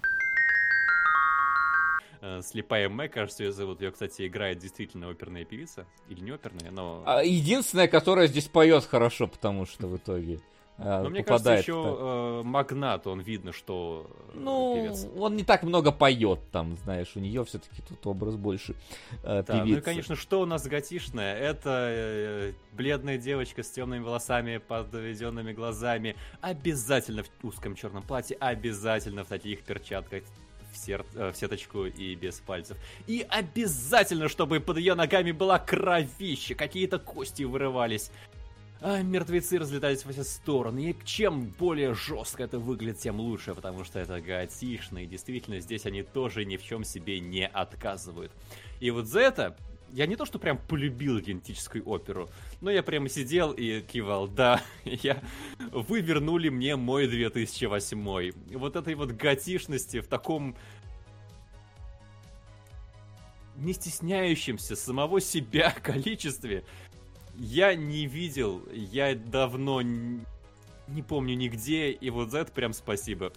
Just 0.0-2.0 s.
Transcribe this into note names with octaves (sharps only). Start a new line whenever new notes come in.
G6
C7
A#6
G#6
A#6
G6
F6
D#6
C#6
D#6
C#6
F6
G6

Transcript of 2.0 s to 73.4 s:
э, Слепая Мэ, кажется, ее зовут. Ее, кстати, играет действительно оперная певица. Или не оперная, но... А, единственная, которая здесь поет хорошо, потому что в итоге но мне кажется, еще э, Магнат, он видно, что э, Ну, певец. он не так много поет там, знаешь, у нее все-таки тут образ больше э, Да, ну и, конечно, что у нас готишное? Это э, бледная девочка с темными волосами, подведенными глазами, обязательно в узком черном платье, обязательно в таких перчатках в, сер- э, в сеточку и без пальцев. И обязательно, чтобы под ее ногами была кровища, какие-то кости вырывались. А мертвецы разлетались во все стороны. И чем более жестко это выглядит, тем лучше, потому что это готишно. И действительно, здесь они тоже ни в чем себе не отказывают. И вот за это я не то, что прям полюбил генетическую оперу, но я прямо сидел и кивал, да, я... вы вернули мне мой 2008. Вот этой вот готишности в таком не стесняющемся самого себя количестве я не видел, я давно не помню нигде, и вот за это прям спасибо.